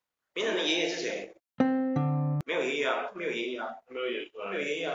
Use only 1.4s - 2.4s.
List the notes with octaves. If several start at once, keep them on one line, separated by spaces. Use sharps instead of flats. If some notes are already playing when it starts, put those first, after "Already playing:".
C4
D3